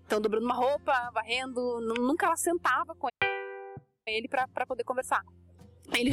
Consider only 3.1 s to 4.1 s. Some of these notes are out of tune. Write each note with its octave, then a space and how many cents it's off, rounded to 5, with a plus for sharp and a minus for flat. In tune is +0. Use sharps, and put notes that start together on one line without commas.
G4 +0 B4 -5 G5 +5